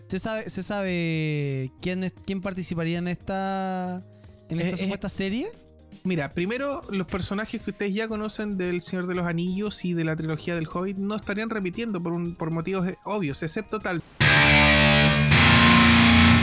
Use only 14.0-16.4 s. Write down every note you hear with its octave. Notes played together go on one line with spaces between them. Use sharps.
D2
F2 A#2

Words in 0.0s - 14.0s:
¿se sabe, ¿se sabe quién, es- quién participaría en esta, en esta Eh, eh, supuesta serie? Mira, primero, los personajes que ustedes ya conocen del Señor de los Anillos y de la trilogía del Hobbit no estarían repitiendo por, un- por motivos eh, obvios, excepto tal